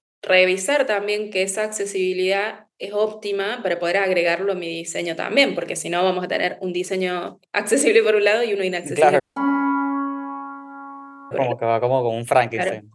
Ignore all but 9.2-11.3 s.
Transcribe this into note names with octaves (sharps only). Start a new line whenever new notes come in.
C#4 B5